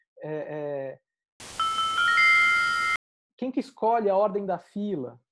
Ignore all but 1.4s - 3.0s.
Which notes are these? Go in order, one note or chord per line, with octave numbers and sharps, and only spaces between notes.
E6
E6
F6
A#6
C7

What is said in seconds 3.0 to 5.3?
quem que escolhe a ordem da fila?